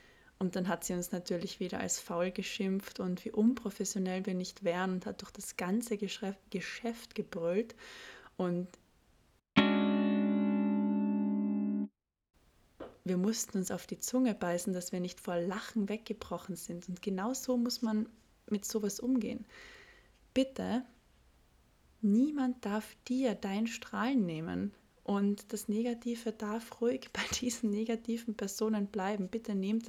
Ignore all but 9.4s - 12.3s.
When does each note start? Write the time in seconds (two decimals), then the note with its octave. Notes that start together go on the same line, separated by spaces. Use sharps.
9.57 G#3 C#4 D4 F#4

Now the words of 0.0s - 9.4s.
Und dann hat sie uns natürlich wieder als faul geschimpft und wie unprofessionell wir nicht wären und hat durch das ganze Geschäft gebrüllt. Und